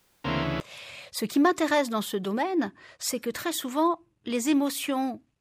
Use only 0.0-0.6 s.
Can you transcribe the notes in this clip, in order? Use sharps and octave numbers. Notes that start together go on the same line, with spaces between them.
D2 C#3 E3 A#3 C4